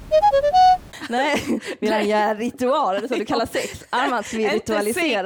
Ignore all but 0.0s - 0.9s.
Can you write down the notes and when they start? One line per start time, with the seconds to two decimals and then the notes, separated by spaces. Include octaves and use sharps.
0.12 D#5
0.22 G#5
0.32 C#5
0.42 D5
0.53 F#5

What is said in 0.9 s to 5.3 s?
Nej, vill han göra ritual? Det så du kallar sex? Armand, ska vi ritualisera?